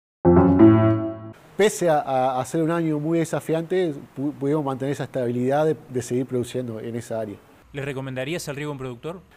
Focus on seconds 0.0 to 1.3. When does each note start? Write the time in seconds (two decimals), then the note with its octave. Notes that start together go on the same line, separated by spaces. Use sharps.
0.25 F2
0.36 F#2
0.48 F#2
0.59 A2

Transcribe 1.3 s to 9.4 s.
pese a, a, ser un año muy desafiante, pudimos mantener esa estabilidad de seguir produciendo en esa área. ¿Le recomendarías el riego a un productor?